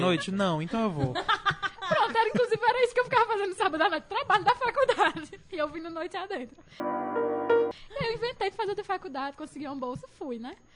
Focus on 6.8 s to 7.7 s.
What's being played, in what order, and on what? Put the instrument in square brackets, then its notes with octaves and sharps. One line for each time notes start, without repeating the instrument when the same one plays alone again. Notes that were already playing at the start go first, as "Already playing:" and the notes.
Already playing: [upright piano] G1 G2 D#3
[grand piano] A#4
A#4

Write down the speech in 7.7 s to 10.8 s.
Eu inventei de fazer de faculdade, consegui uma bolsa, fui, né?